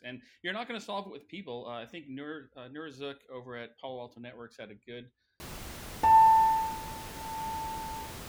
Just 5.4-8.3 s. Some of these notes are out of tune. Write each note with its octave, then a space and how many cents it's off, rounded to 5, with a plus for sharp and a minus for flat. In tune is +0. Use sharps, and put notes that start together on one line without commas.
A5 +15